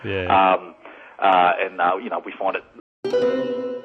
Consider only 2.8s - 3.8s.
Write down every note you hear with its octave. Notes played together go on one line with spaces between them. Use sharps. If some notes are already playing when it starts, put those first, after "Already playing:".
G4
B4
C4